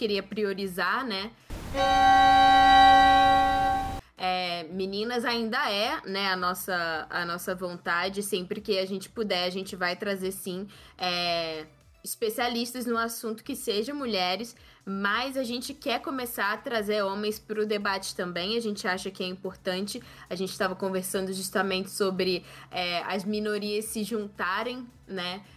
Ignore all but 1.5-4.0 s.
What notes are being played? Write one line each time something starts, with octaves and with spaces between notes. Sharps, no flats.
C#4 G5